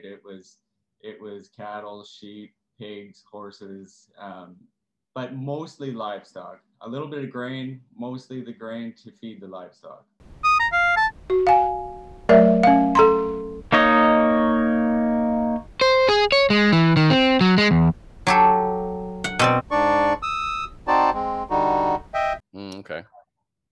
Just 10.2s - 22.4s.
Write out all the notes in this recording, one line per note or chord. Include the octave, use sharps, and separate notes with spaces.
D#6
A#5
F5
A5
F#4
F5 G#5
F#3 A3 A#4 D5 E5
C#4 F5
A4 A#5 C6
A#3 D#4 C#5 D#5
C5
G#4
C#5
G#3
E3
D#3
C4
F#3
G#3
E2
F#3 G4 A4
F#5
B2 C4 D5
G#2 D4 D5 C#6
D#6 E6
C4 D#4 F#4 C5 D5 A5
G#3 C4
D3 G3 D#4 F#4
D#5 E5 G5